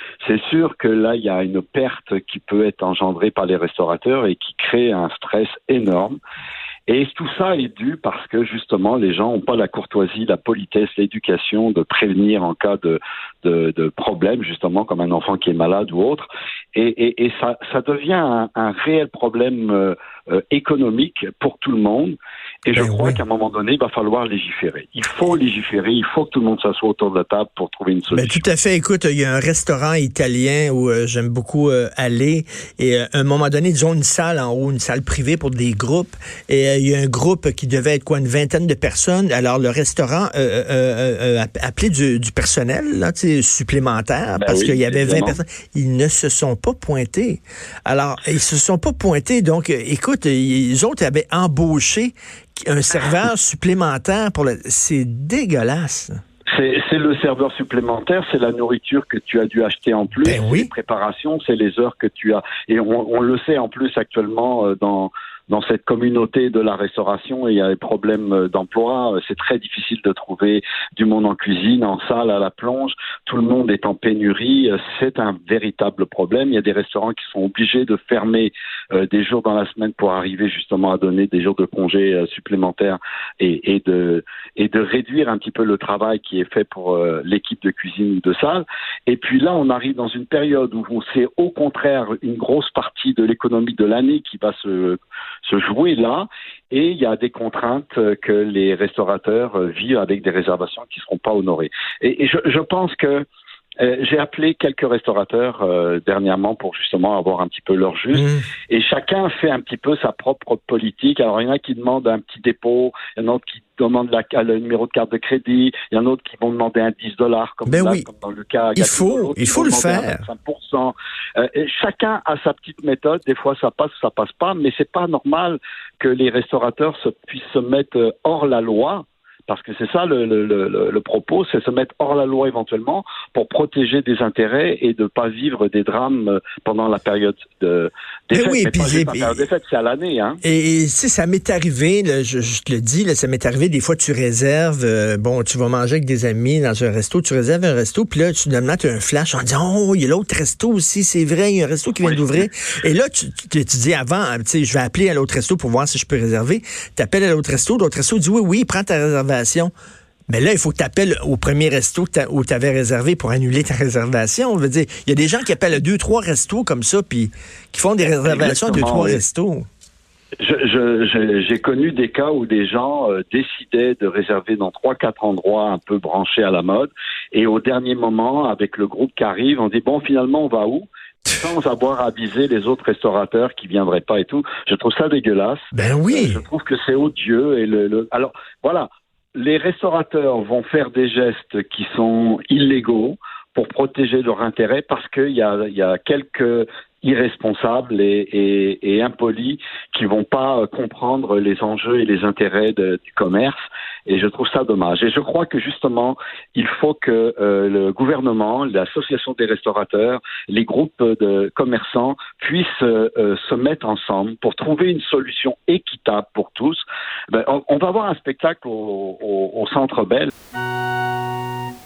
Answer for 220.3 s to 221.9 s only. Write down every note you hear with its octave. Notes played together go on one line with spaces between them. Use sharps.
B2 F#4 F#5 A#5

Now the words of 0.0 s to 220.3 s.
c'est sûr que là, il y a une perte qui peut être engendrée par les restaurateurs et qui crée un stress énorme. Et tout ça est dû parce que justement les gens n'ont pas la courtoisie, la politesse, l'éducation de prévenir en cas de, de, de, problème, justement comme un enfant qui est malade ou autre. Et, et, ça, ça devient un, un réel problème euh, euh, économique pour tout le monde. Et je ben crois qu'à un moment donné, il va falloir légiférer. Il faut légiférer, il faut que tout le monde s'assoie autour de la table pour trouver une ben, solution. Ben, tout à fait. Écoute, il y a un restaurant italien où euh, j'aime beaucoup euh, aller. Et à un moment donné, ils ont une salle en haut, une salle privée pour des groupes. Et il y a un groupe qui devait être quoi, une vingtaine de personnes. Alors le restaurant a appelé du, du personnel là, supplémentaire ben parce qu'il y avait 20 personnes. Ils ne se sont pas pointés. Alors, ils se sont pas pointés. Donc, écoute, écoute, les autres avaient embauché un serveur supplémentaire pour le. C'est dégueulasse. C'est le serveur supplémentaire, c'est la nourriture que tu as dû acheter en plus, ben oui. les préparations, c'est les heures que tu as. Et on, on le sait en plus actuellement euh, dans dans cette communauté de la restauration, il y a des problèmes euh, d'emploi. C'est très difficile de trouver du monde en cuisine, en salle, à la plonge. Tout le monde est en pénurie. C'est un véritable problème. Il y a des restaurants qui sont obligés de fermer euh, des jours dans la semaine pour arriver justement à donner des jours de congé euh, supplémentaires et, de, et de réduire un petit peu le travail qui est fait pour l'équipe de cuisine ou de salle. Et puis là, on arrive dans une période où c'est au contraire une grosse partie de l'économie de l'année qui va se se jouer là et il y a des contraintes que les restaurateurs vivent avec des réservations qui ne seront pas honorées. Et, je, je pense que euh, j'ai appelé quelques restaurateurs euh, dernièrement pour justement avoir un petit peu leur juste. Mmh. Et chacun fait un petit peu sa propre politique. Alors il y en a qui demandent un petit dépôt, il y en a qui demandent la, le numéro de carte de crédit, il y en a d'autres qui vont demander un 10 dollars comme, ben oui. comme dans le cas. Il faut, il faut le faire. 5%. Euh, chacun a sa petite méthode. Des fois ça passe, ça passe pas, mais c'est pas normal que les restaurateurs se, puissent se mettre hors la loi parce que c'est ça le, le, le, le propos, c'est se mettre hors la loi éventuellement pour protéger des intérêts et de ne pas vivre des drames pendant la période de des fêtes. Oui, mais pas la des fêtes, c'est à l'année. Hein. Et, si ça m'est arrivé, là, je, je, te le dis, là, ça m'est arrivé, des fois tu réserves, euh, bon, tu vas manger avec des amis dans un resto, tu réserves un resto, puis là, tu tu as un flash en disant, oh, il y a l'autre resto aussi, c'est vrai, il y a un resto qui vient d'ouvrir. Et là, tu, tu, tu dis avant, tu sais, je vais appeler à l'autre resto pour voir si je peux réserver. Tu appelles à l'autre resto, l'autre resto dit, oui, oui, prends ta réservation Mais là, il faut que tu appelles au premier resto où tu avais réservé pour annuler ta réservation. On veut dire, il y a des gens qui appellent à deux, trois restos comme ça, puis qui font des réservations à deux, trois restos. J'ai connu des cas où des gens euh, décidaient de réserver dans trois, quatre endroits un peu branchés à la mode, et au dernier moment, avec le groupe qui arrive, on dit bon, finalement, on va où? Sans avoir avisé les autres restaurateurs qui viendraient pas et tout. Je trouve ça dégueulasse. Ben oui. Euh, je trouve que c'est odieux et le, alors voilà, les restaurateurs vont faire des gestes qui sont illégaux pour protéger leur intérêt parce qu'il y a, y a quelques irresponsables et, et, et, impolis qui vont pas comprendre les enjeux et les intérêts du commerce. Et je trouve ça dommage. Et je crois que justement, il faut que euh, le gouvernement, l'association des restaurateurs, les groupes de commerçants puissent euh, euh, se mettre ensemble pour trouver une solution équitable pour tous. Ben, on, va avoir un spectacle au, au, Centre Bell.